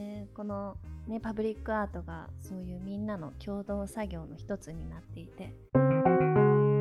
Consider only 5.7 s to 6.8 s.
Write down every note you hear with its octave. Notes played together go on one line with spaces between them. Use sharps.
C#3 C4
D#3
F3 F#4
D#3
C#3 G#3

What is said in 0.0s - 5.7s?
えーこの、ね、パブリックアートがそういうみんなの共同作業の一つになっていて